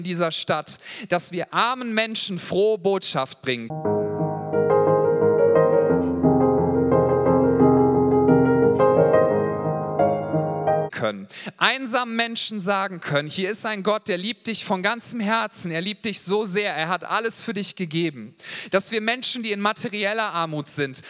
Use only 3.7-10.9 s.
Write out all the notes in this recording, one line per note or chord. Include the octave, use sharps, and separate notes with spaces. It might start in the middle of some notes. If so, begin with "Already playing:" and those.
Already playing: D#3
G#2
D#3
G#2 A#4
G#4 C5
D#3 G#4 C5
A#4
G#2 A#4
A#4 C#5
D#3 C5 D#5
A#4 C#5
F2 A#4
C3 D#3 G#4
G#4 C5
F2
A#4
C3 D#3 G#4 C5
G#4 C5
F2 G#4 C5
A#4
C3 D#3 G#4
G#4
F2 G#4
G#4
C3 D#3 A#4
A#4
G#2 A#4
G#4 C5
D#3 A#4 C#5
C5 D#5
G#2
D#3
G#2 C#5 F5
D#3
D#5 G5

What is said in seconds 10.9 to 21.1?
können. Einsamen Menschen sagen können, hier ist ein Gott, der liebt dich von ganzem Herzen. Er liebt dich so sehr. Er hat alles für dich gegeben. Dass wir Menschen, die in materieller Armut sind,